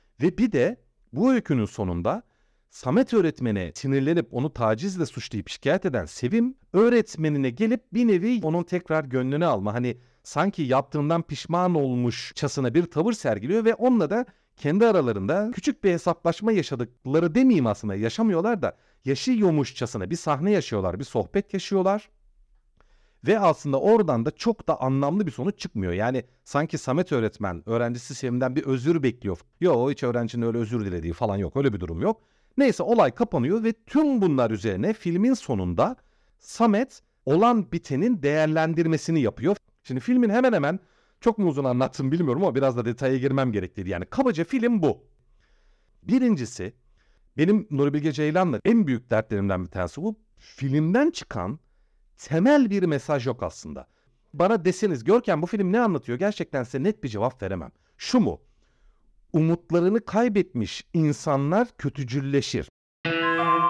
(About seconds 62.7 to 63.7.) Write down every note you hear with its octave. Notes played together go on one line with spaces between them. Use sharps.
E3
C6 G#6
F5 D6